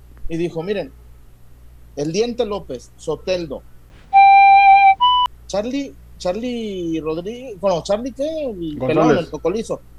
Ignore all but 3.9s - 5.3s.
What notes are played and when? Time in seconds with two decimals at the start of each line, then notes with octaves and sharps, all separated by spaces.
4.13 G5
5.00 B5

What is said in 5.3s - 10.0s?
Charlie, Charlie Rodríguez, bueno, Charlie qué, el pelón, el cocolizo,